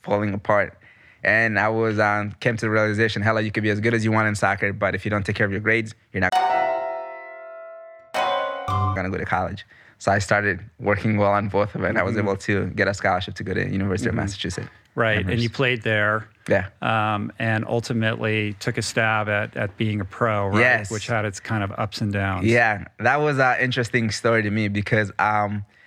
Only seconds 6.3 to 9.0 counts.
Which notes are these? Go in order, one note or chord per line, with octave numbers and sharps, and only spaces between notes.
C3 F#5 A#5
F4 E5
C4 C#4 B4 D#5 F5 F#5 C6
G2 C6 D6